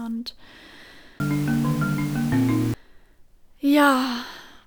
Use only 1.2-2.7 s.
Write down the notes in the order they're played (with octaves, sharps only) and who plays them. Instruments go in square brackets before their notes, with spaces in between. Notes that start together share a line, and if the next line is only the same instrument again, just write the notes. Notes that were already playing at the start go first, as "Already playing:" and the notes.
Already playing: [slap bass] D3 [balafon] G3
[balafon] D4
A#3
D#3
G3
D4
A#3
[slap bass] A#2 [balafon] C4
[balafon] D#4